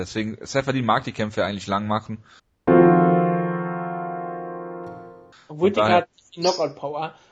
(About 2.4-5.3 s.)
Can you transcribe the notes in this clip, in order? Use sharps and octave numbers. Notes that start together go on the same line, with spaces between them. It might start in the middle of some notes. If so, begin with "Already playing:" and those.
D#3 F3 C4 F4 F#4 A4